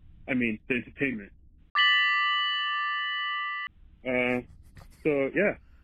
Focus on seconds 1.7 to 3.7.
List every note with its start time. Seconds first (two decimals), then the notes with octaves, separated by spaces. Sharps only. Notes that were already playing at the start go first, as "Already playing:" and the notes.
1.75 D6 A6 B6 F#7 G7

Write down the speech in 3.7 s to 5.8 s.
Uh, so yeah.